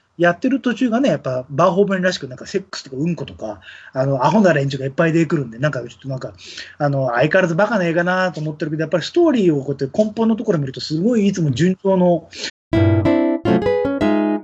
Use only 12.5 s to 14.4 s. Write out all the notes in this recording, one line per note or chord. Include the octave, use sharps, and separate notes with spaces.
G2 A#2 E4
C4 D4 E4
C3 F#3 A3 C#4 E4 F4
G#4 B4
C#4
G#3 D#4 F4 E5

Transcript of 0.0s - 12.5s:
やってる途中がね、やっぱバーホーベンらしく、なんかセックスとかうんことか、あの、アホな連中がいっぱい出てくるんで、なんかちょっとなんか、あの、相変わらずバカな映画なと思ってるけど、やっぱりストーリーをこうやって根本のところ見ると、すごいいつも順調の